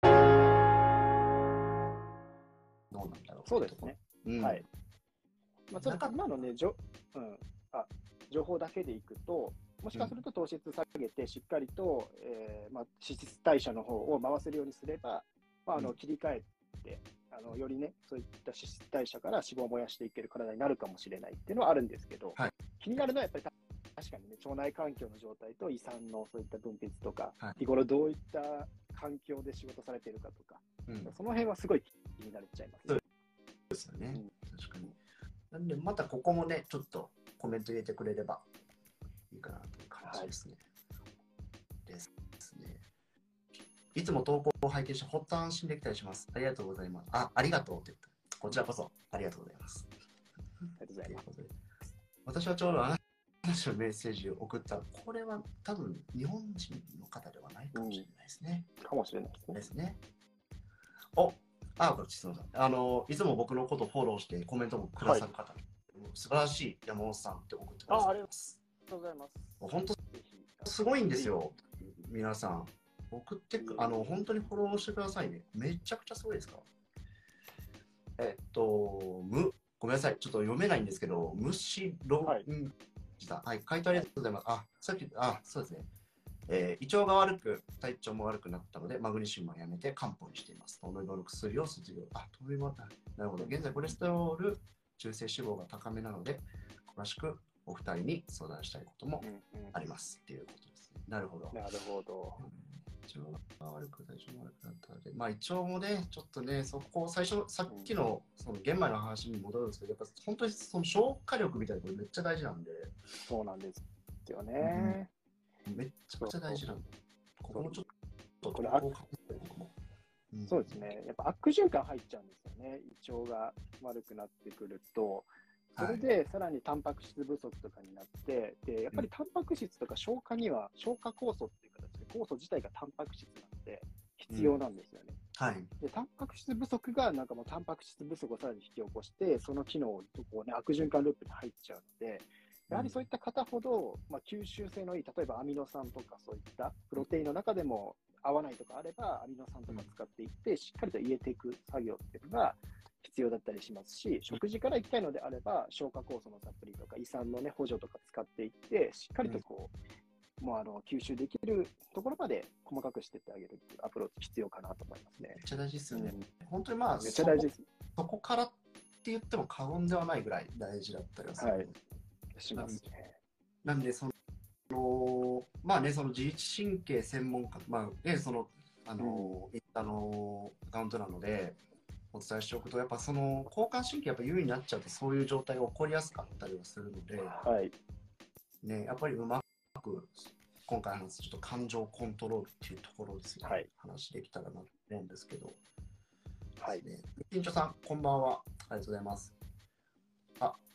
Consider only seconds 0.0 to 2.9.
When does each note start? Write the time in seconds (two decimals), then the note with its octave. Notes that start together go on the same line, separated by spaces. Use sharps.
0.03 A1 C#4 F4 G#4 C#5